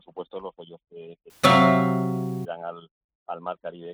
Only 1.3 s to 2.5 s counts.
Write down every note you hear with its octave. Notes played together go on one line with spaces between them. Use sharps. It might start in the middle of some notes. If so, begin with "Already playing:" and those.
C3 F#3 E5 F5